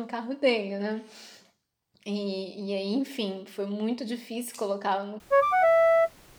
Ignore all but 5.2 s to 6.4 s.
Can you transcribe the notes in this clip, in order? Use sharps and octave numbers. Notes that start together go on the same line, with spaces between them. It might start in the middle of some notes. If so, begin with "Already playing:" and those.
C#5
D6
F#5
E5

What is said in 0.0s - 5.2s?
carro dele, né? E, e aí, enfim, foi muito difícil colocá-lo no